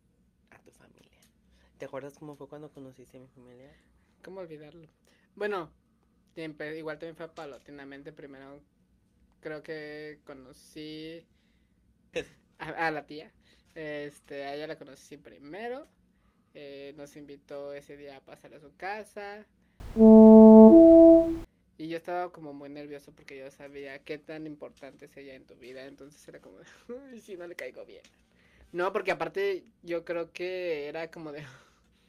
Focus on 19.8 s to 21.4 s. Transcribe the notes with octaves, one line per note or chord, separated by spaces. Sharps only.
A3
E4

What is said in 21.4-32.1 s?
Y yo estaba como muy nervioso porque yo sabía qué tan importante es ella en tu vida. Entonces era como, de, "Uy, si no le caigo bien. No, porque aparte yo creo que era como de,